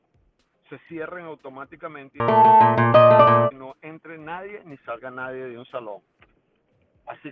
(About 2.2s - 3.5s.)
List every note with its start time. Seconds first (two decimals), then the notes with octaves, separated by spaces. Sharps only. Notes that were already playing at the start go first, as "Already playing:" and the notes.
Already playing: A#2 A#4
2.28 A3
2.44 A3
2.61 A#2
2.77 A#2
2.94 A#2 D#5
3.11 A3
3.19 D5
3.27 A#2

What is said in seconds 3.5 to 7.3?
y no entre nadie ni salga nadie de un salón. Así